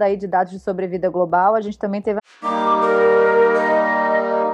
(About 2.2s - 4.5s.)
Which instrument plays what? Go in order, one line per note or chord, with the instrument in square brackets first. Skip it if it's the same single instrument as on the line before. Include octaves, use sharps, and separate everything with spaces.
[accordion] G3 A#3 D#4 [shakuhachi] D6
[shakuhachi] A#4
D#5